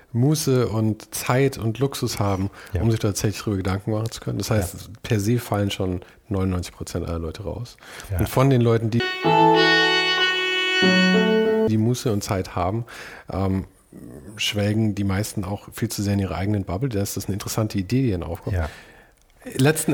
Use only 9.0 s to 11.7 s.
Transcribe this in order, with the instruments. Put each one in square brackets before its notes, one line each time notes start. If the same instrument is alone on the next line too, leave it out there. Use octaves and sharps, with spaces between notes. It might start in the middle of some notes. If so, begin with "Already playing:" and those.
Already playing: [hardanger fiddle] F#4
[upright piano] E3 [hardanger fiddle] A4
[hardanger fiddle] F#4
F#4
[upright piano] F#3
A3
A3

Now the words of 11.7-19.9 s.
die Muße und Zeit haben, ähm, schwelgen die meisten auch viel zu sehr in ihre eigenen Bubble. Das ist eine interessante Idee, die dann aufkommt. Ja letzten